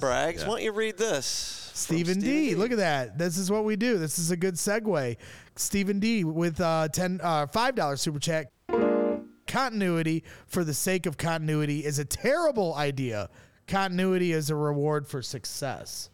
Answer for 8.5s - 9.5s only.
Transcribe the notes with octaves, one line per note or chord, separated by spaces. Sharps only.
G#3 A#3 D4 F4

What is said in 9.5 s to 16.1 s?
Continuity for the sake of continuity is a terrible idea. Continuity is a reward for success.